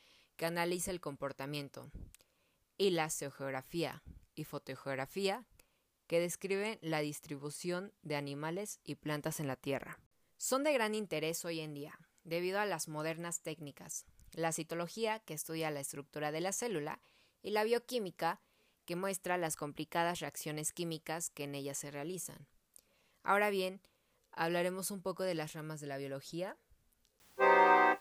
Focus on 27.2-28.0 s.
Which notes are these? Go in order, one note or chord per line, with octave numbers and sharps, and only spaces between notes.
F#3 B3 D#4 G4 C5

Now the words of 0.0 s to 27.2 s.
que analiza el comportamiento, y la geografía y fotogeografía, que describen la distribución de animales y plantas en la Tierra. Son de gran interés hoy en día, debido a las modernas técnicas, la citología, que estudia la estructura de la célula, y la bioquímica, que muestra las complicadas reacciones químicas que en ella se realizan. Ahora bien, hablaremos un poco de las ramas de la biología.